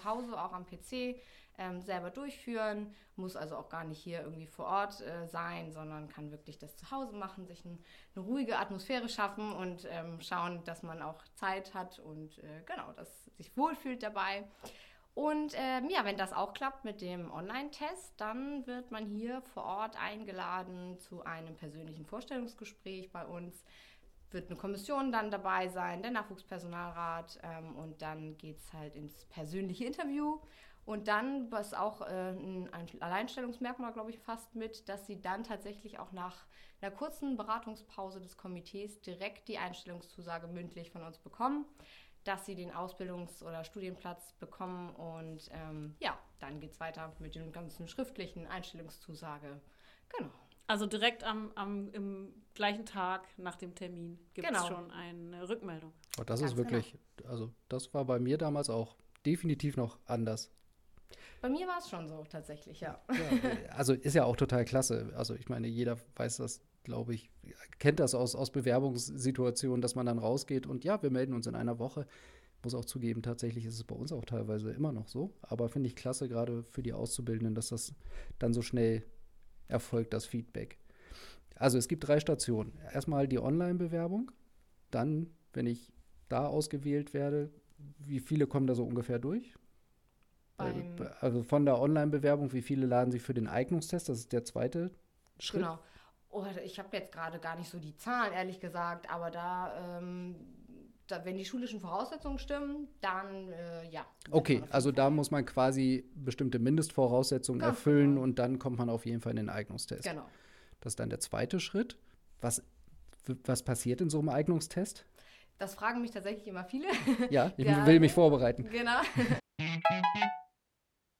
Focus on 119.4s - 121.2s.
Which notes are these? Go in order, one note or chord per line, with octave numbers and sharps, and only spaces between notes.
D#3
E3
E5 G#5
F#3
G#5 B5
G#3
F#5 A5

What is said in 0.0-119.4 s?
Hause auch am PC ähm, selber durchführen. Muss also auch gar nicht hier irgendwie vor Ort äh, sein, sondern kann wirklich das zu Hause machen, sich ein, eine ruhige Atmosphäre schaffen und ähm, schauen, dass man auch Zeit hat und äh, genau, dass sich wohlfühlt dabei. Und ähm, ja, wenn das auch klappt mit dem Online-Test, dann wird man hier vor Ort eingeladen zu einem persönlichen Vorstellungsgespräch bei uns wird eine Kommission dann dabei sein, der Nachwuchspersonalrat ähm, und dann geht es halt ins persönliche Interview. Und dann, was auch äh, ein Alleinstellungsmerkmal, glaube ich, fast mit, dass sie dann tatsächlich auch nach einer kurzen Beratungspause des Komitees direkt die Einstellungszusage mündlich von uns bekommen, dass sie den Ausbildungs- oder Studienplatz bekommen. Und ähm, ja, dann geht es weiter mit dem ganzen schriftlichen Einstellungszusage. Genau. Also direkt am, am, im gleichen Tag nach dem Termin gibt es genau. schon eine Rückmeldung. Oh, das Ganz ist wirklich, genau. also das war bei mir damals auch definitiv noch anders. Bei mir war es schon so tatsächlich, ja. ja. Also ist ja auch total klasse. Also ich meine, jeder weiß das, glaube ich, kennt das aus, aus Bewerbungssituationen, dass man dann rausgeht und ja, wir melden uns in einer Woche. Muss auch zugeben, tatsächlich ist es bei uns auch teilweise immer noch so. Aber finde ich klasse, gerade für die Auszubildenden, dass das dann so schnell erfolgt das Feedback. Also es gibt drei Stationen. Erstmal die Online-Bewerbung, dann, wenn ich da ausgewählt werde, wie viele kommen da so ungefähr durch? Beim also von der Online-Bewerbung, wie viele laden sich für den Eignungstest? Das ist der zweite Schritt. Genau. Oh, ich habe jetzt gerade gar nicht so die Zahlen, ehrlich gesagt, aber da ähm, da, wenn die schulischen Voraussetzungen stimmen, dann äh, ja. Okay, also da muss man quasi bestimmte Mindestvoraussetzungen Ganz erfüllen genau. und dann kommt man auf jeden Fall in den Eignungstest. Genau. Das ist dann der zweite Schritt. Was, was passiert in so einem Eignungstest? Das fragen mich tatsächlich immer viele. Ja, ich ja, will mich vorbereiten. Genau.